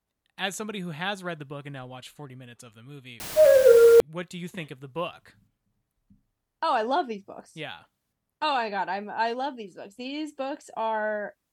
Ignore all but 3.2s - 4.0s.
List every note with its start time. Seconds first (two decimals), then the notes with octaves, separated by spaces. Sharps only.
3.37 D#5
3.46 C#5
3.55 C5
3.67 A#4